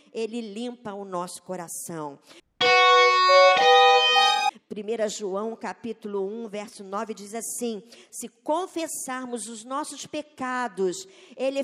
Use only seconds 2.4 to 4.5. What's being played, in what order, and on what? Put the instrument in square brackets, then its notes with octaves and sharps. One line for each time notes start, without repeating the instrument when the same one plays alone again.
[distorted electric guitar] F#4 [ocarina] B4
[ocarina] C#5
[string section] B4 [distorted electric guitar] D#5 [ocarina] G5
[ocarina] G5 [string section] G#5 D#6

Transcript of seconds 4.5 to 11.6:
1 João capítulo 1, verso 9 diz assim: Se confessarmos os nossos pecados, ele é